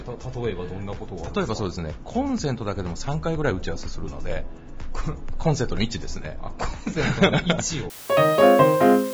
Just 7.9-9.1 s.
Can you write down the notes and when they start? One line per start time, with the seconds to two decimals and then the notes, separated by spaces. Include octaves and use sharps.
8.10 C#5
8.17 D#3 D#5
8.38 G#3 C4 F4 C#5
8.59 D#3 C5
8.80 G#3 C4 F4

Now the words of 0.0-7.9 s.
た例えばどんなことが例えばそうですすね、コンセントだけでも3回ぐらい打ち合わせするので、コンセントの位置ですね。コンセントの位置を。